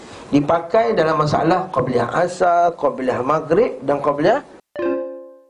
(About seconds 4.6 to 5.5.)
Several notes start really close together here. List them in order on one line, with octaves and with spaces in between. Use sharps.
D5 F4 C5 C#4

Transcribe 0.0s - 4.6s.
dipakai dalam masalah qabliyah asar, qabliyah maghrib dan qabliyah